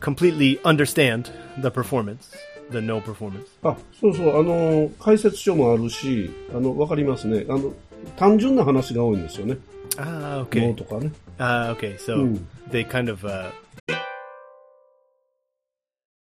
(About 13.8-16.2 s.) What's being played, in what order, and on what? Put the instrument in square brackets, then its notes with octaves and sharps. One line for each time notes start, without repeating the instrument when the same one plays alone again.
[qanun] B4 C5 D5 G5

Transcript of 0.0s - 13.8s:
completely understand the performance, the no performance. あ、そうそう、あの、解説書もあるし、あの、わかりますね。あの、単純な話が多いんですよね。Ah, 脳 okay. とかね。Ah, okay. So Mm. they kind of uh,